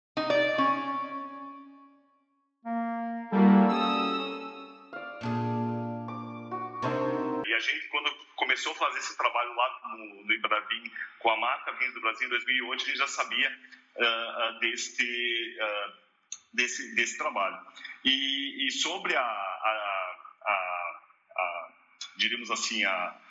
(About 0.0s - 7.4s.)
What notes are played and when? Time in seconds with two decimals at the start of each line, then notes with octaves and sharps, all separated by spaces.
0.17 D#4
0.30 D5
0.58 C#4
2.65 A#3
3.32 G3 A#3 E4 F#4 A4
3.69 C#4 D#6 E6
4.93 D5 F5
5.21 A#2 D4 G#4
6.08 D6
6.51 F#4
6.82 C3 D4 D#4 A#4 C5 E5